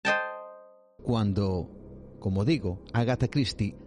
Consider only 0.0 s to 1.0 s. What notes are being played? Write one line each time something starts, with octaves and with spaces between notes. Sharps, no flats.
C5 D#5 G5 A5